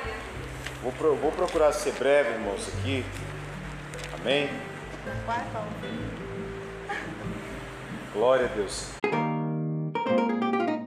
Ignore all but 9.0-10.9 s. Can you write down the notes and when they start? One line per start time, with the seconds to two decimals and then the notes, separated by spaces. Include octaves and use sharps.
9.04 G#4
9.12 D#3 G3 A#3 A#4
9.95 A#4
10.06 A#2 G#3 C4 C5
10.18 A#4
10.29 G#4
10.42 G4
10.53 G4
10.60 F4
10.68 D#4